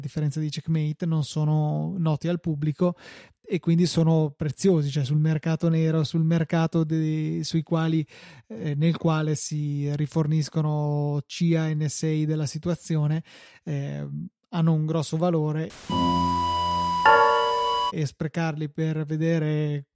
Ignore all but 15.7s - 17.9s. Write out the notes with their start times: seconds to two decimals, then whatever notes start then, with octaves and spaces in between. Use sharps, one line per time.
15.89 F2 F3 B5
17.06 A#4 C#5 D5 A5 F6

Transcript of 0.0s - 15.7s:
differenza di checkmate non sono noti al pubblico e quindi sono preziosi, cioè sul mercato nero, sul mercato de, sui quali, eh, nel quale si riforniscono CIA NSA della situazione, eh, hanno un grosso valore